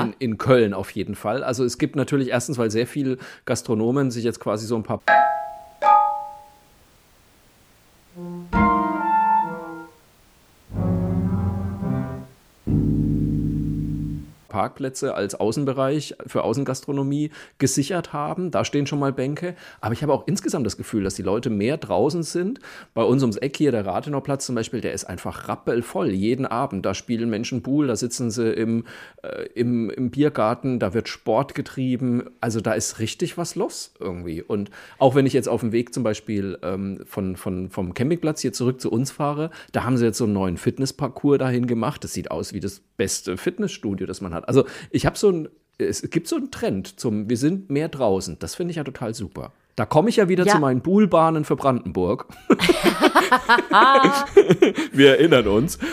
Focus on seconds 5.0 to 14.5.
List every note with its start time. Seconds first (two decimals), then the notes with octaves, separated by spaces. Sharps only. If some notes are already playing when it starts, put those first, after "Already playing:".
5.08 E5 F5 G#5 E6 G6 G#6
5.82 D5 G#5 A5 D#6
8.13 F3
8.53 F#3 G#3 D#4 E4 A#4 F5 C6
8.98 A5
9.43 E3
10.72 G#1 F2 F#3
11.20 F#2 A#2 G3
11.79 E2 C3 G3
12.67 G#1 D2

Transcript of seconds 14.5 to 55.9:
Parkplätze als Außenbereich für Außengastronomie gesichert haben. Da stehen schon mal Bänke. Aber ich habe auch insgesamt das Gefühl, dass die Leute mehr draußen sind. Bei uns ums Eck hier, der Rathenauplatz zum Beispiel, der ist einfach rappelvoll. Jeden Abend. Da spielen Menschen Pool, da sitzen sie im, äh, im, im Biergarten, da wird Sport getrieben. Also da ist richtig was los irgendwie. Und auch wenn ich jetzt auf dem Weg zum Beispiel ähm, von, von, vom Campingplatz hier zurück zu uns fahre, da haben sie jetzt so einen neuen Fitnessparcours dahin gemacht. Das sieht aus wie das beste Fitnessstudio, das man hat. Also ich habe so ein, es gibt so einen Trend zum, wir sind mehr draußen. Das finde ich ja total super. Da komme ich ja wieder Ja. zu meinen Poolbahnen für Brandenburg. wir erinnern uns,